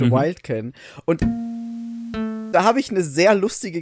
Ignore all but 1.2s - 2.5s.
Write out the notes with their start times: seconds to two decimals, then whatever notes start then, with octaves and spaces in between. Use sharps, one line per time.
1.22 A#3
2.14 A3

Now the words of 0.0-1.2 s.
the Wild kennen. Und